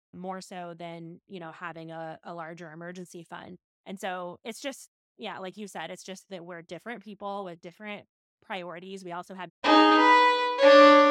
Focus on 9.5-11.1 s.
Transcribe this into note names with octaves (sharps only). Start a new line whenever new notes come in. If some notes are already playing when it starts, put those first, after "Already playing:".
D#4 G#4
B4
D4 C#5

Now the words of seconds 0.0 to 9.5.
more so than, you know, having a, a larger emergency fund. And so it's just, yeah, like you said, it's just that we're different people with different priorities. We also have